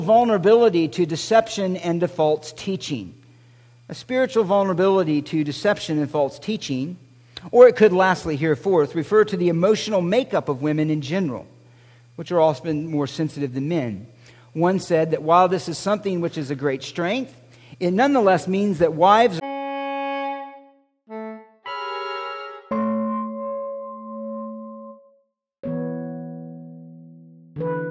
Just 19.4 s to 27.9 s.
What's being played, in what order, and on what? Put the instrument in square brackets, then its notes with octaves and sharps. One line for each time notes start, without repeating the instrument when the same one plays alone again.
[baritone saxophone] C#4
A3
[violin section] G4 G#4 A#4 [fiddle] C#5 F6 [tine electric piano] B5 [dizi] E6
[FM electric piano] A3 C#5 C6
[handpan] E3 B3 C#5
D3 E3 B4